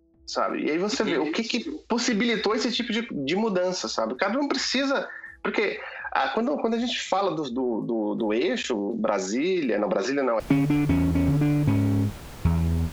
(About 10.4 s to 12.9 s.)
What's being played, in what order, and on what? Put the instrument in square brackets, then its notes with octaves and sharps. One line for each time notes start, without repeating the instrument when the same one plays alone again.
[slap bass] D3 C#4
D4
E2 C#4
C#4
D3
D4
G#2 C#4
E2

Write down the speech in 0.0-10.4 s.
sabe? E aí você vê o que, que possibilitou esse tipo de, de mudança, sabe? Cada um precisa. Porque ah, quando, quando a gente fala do, do, do, do, eixo Brasília, não, Brasília não,